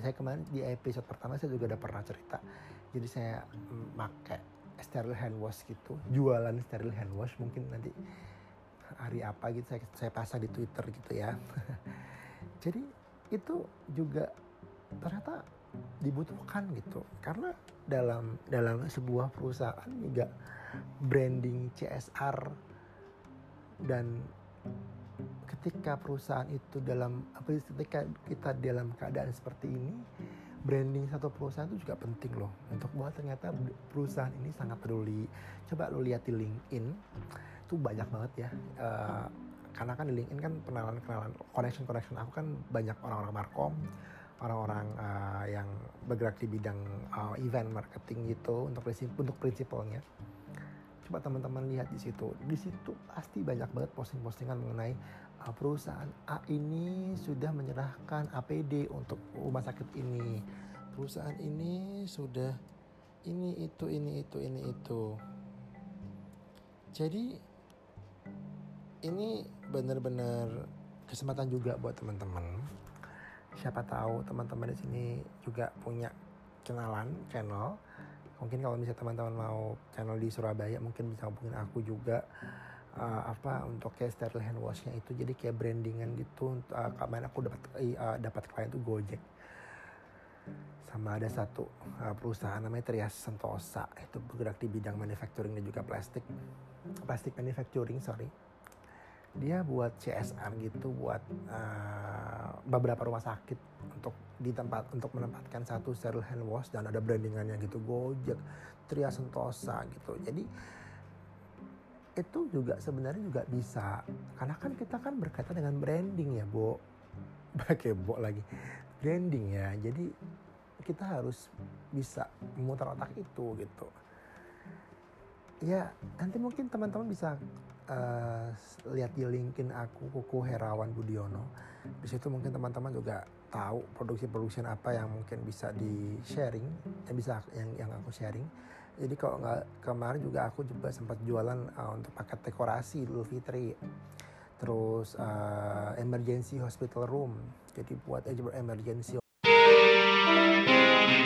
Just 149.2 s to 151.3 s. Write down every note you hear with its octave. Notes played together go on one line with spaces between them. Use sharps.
G#3 A#4
G3
E4
G#3 C4
C3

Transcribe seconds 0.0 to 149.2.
Saya kemarin di episode pertama saya juga udah pernah cerita. Jadi saya pakai steril hand wash gitu. Jualan steril hand wash mungkin nanti hari apa gitu saya saya pasang di twitter gitu ya. Jadi itu juga ternyata dibutuhkan gitu. Karena dalam dalam sebuah perusahaan juga branding CSR dan ketika perusahaan itu dalam apa ketika kita dalam keadaan seperti ini branding satu perusahaan itu juga penting loh. Untuk bahwa ternyata perusahaan ini sangat peduli. Coba lo lihat di LinkedIn itu banyak banget ya. Uh, karena kan di LinkedIn kan kenalan kenalan connection connection aku kan banyak orang-orang markom orang-orang uh, yang bergerak di bidang uh, event marketing gitu untuk prinsip untuk prinsipalnya coba teman-teman lihat di situ. Di situ pasti banyak banget posting-postingan mengenai uh, perusahaan A ini sudah menyerahkan APD untuk rumah sakit ini. Perusahaan ini sudah ini itu ini itu ini itu. Jadi ini benar-benar kesempatan juga buat teman-teman. Siapa tahu teman-teman di sini juga punya kenalan channel. Mungkin kalau misalnya teman-teman mau channel di Surabaya mungkin bisa hubungin aku juga. Uh, apa untuk kayak sterile hand washnya itu. Jadi kayak brandingan gitu uh, kemarin aku dapat uh, dapat klien tuh Gojek. Sama ada satu uh, perusahaan namanya Trias Sentosa. Itu bergerak di bidang manufacturing dan juga plastik. Plastik manufacturing sorry dia buat CSR gitu buat uh, beberapa rumah sakit untuk di tempat untuk menempatkan satu sterile hand wash dan ada brandingannya gitu Gojek, Tria Sentosa gitu. Jadi itu juga sebenarnya juga bisa karena kan kita kan berkaitan dengan branding ya, Bo. Pakai Bo lagi. Branding ya. Jadi kita harus bisa memutar otak itu gitu. Ya, nanti mungkin teman-teman bisa uh, lihat di LinkedIn aku Kuku Herawan Budiono. Di situ mungkin teman-teman juga tahu produksi-produksi apa yang mungkin bisa di sharing, yang bisa yang yang aku sharing. Jadi kalau nggak kemarin juga aku juga sempat jualan uh, untuk paket dekorasi Idul Fitri. terus uh, emergency hospital room jadi buat emergency